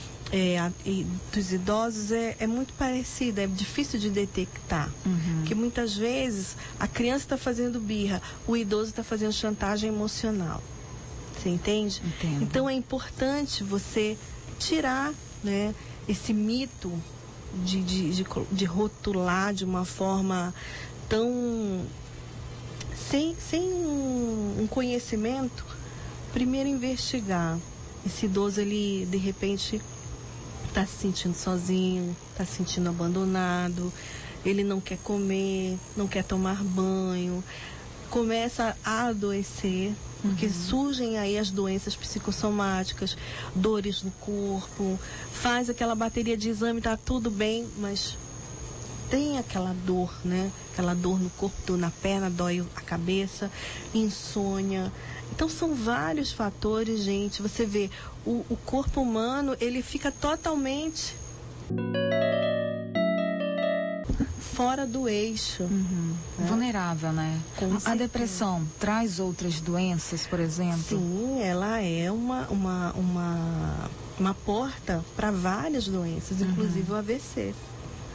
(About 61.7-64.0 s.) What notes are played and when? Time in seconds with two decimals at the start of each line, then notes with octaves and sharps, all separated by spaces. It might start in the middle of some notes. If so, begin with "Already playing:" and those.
Already playing: A2 F3 A#3 C#4 F#4
61.78 B4
61.94 C#5
62.12 E5
62.22 D#5
62.32 D5
62.43 D#5
62.95 F#3 A3 C#4 E4 E5
63.18 D#5
63.40 D5
63.58 E5
63.63 D#5